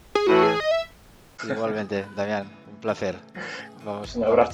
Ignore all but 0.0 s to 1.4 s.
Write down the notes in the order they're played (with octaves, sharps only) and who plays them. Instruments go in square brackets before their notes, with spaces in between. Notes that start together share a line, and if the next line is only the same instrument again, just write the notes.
[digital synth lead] G#4
[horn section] A2 E3 A3 [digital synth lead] F#4
[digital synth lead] G#4
D#5
E5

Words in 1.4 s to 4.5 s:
Igualmente, Damián, un placer. Vamos, un abrazo.